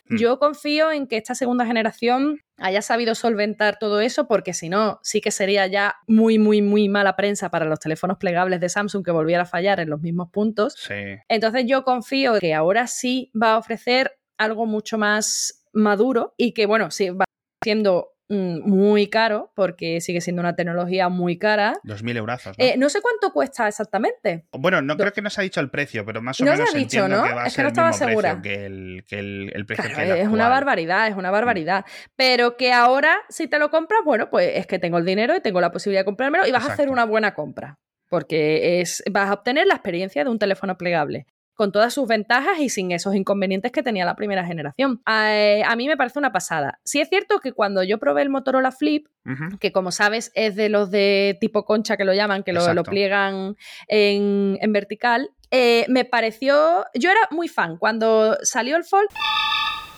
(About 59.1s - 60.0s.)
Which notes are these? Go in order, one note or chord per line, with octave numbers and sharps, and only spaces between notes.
A5 D6 D#6